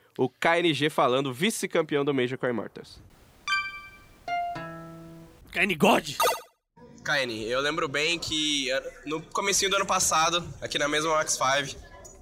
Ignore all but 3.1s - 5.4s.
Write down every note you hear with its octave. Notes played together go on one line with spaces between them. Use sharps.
D6 G6 D7
F5
E3